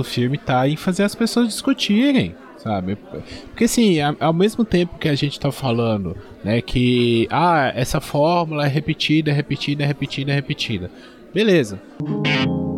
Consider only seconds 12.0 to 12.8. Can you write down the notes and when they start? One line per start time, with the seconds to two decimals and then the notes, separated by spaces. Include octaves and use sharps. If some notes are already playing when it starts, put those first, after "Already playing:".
Already playing: D3 D#3
12.10 G#3
12.25 D3 C4
12.35 C3
12.40 F2